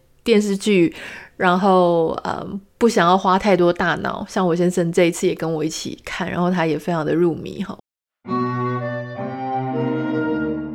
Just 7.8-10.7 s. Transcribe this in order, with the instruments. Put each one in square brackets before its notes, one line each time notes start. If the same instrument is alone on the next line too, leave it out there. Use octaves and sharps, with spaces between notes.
[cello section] B2 [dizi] F#4
[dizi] D5
[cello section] C3 [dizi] G5
[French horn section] A#3 D#4 [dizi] A#4
[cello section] D2